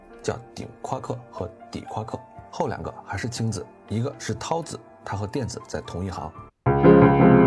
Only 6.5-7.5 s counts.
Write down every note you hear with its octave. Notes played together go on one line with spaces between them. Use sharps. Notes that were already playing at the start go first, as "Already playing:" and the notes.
C#2
C#3 F3 G#3
C#2
C3 F3 G#3